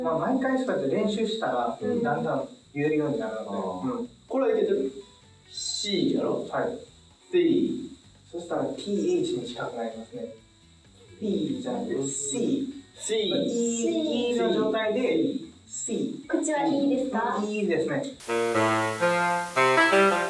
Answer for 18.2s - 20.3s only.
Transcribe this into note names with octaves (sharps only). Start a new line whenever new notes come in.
A#2
A2
F3
C3
E4
G3
F3